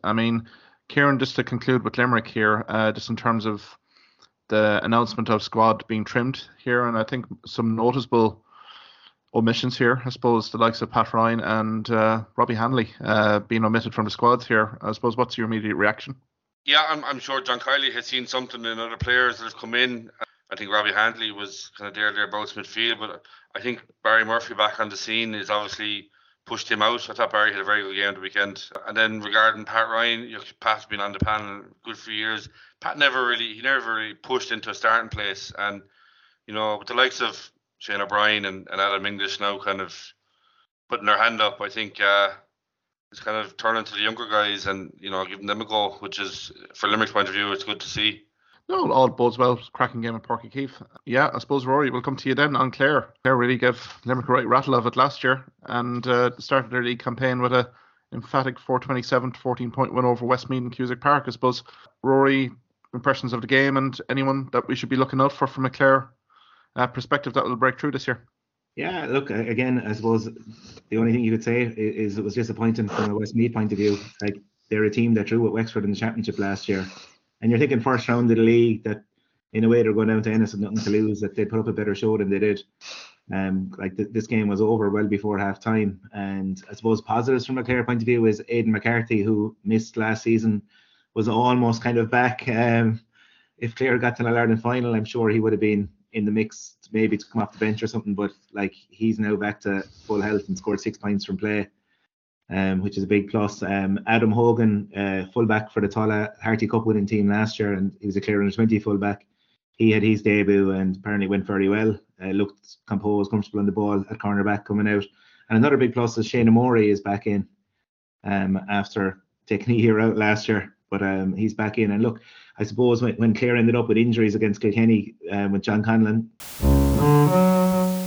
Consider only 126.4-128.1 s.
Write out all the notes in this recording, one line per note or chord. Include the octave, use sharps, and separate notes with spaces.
C#2
D3
F#3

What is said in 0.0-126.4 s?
I mean, Kieran, just to conclude with Limerick here, uh, just in terms of the announcement of squad being trimmed here, and I think some noticeable omissions here. I suppose the likes of Pat Ryan and uh, Robbie Hanley uh, being omitted from the squads here. I suppose what's your immediate reaction? Yeah, I'm, I'm sure John Kiely has seen something in other players that have come in. I think Robbie Hanley was kind of there thereabouts midfield, but I think Barry Murphy back on the scene is obviously pushed him out. I thought Barry had a very good game the weekend. And then regarding Pat Ryan, you know, Pat's been on the panel good for years. Pat never really he never really pushed into a starting place, and you know with the likes of Shane O'Brien and, and Adam English now kind of putting their hand up. I think uh, it's kind of turning to the younger guys and you know giving them a go, which is for Limerick's point of view, it's good to see. No, all bodes well. Cracking game at Uí Chaoimh. Yeah, I suppose Ruairi we'll come to you then on Clare. Clare really gave Limerick a right rattle of it last year and uh, started their league campaign with a emphatic 427 to 14 point win over Westmeath and Cusack Park. I suppose Ruairi impressions of the game and anyone that we should be looking out for from a Clare uh, perspective that will break through this year. Yeah, look again. I suppose the only thing you could say is, it was disappointing from a Westmeath point of view. Like they're a team that drew at Wexford in the championship last year, and you're thinking first round of the league that in a way they're going down to Ennis with nothing to lose. That they put up a better show than they did. Um, like th- this game was over well before half time, and I suppose positives from a Clare point of view is Aidan McCarthy, who missed last season, was almost kind of back. Um, if Clare got to the Ireland final, I'm sure he would have been in the mix maybe to come off the bench or something. But like he's now back to full health and scored six points from play, um, which is a big plus. Um, Adam Hogan, uh, fullback for the Tulla Harty Cup winning team last year, and he was a Clare under 20 fullback. He had his debut and apparently went very well. Uh, looked composed, comfortable on the ball at cornerback coming out. And another big plus is Seadna Morey is back in um, after taking a year out last year, but um, he's back in. And look, I suppose when, when Clare ended up with injuries against Kilkenny, uh, when John Conlon